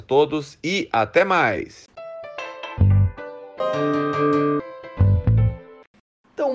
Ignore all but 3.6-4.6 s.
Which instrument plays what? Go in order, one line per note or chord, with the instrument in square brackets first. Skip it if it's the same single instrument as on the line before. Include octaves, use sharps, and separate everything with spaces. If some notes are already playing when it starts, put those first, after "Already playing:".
Already playing: [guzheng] C4 [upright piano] C5 D#5
[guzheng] D3
D3
D3
D3